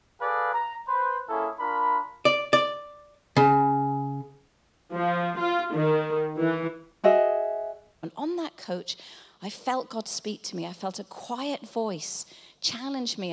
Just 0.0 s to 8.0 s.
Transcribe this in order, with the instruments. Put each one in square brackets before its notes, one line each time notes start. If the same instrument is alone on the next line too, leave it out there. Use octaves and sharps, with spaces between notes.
[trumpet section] G#4 A4 B4 D5 F5
A#5
B4 C5
A#3 C#4 E4 G#4 A4
D4 F4 A#4 B5
[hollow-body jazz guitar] D5
D5
C#3
[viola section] F3
F4
D#3
E3
[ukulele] F#4 G#4 D#5 E5